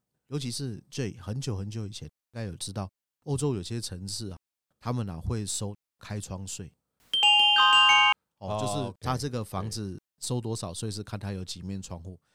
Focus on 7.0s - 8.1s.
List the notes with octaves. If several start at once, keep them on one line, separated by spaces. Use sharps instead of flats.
G7
G#5 F7
G7
C6 D#6 G6
F7
G#5 C#7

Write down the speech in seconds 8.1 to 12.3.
哦，就是他这个房子收多少税是看他有几面窗户，